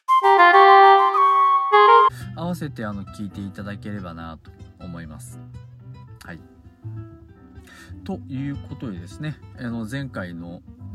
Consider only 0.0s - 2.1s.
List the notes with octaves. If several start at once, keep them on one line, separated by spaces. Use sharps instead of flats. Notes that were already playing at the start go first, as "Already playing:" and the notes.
C6
G4 A#5
F4 C6
G4 C#6
C6
A#5
C6
D#6
C#6
G#4 C6 C#6
A#4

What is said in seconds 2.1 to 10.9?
合わせてあの聞いていただければなと思います。はい。ということでですね、あの前回の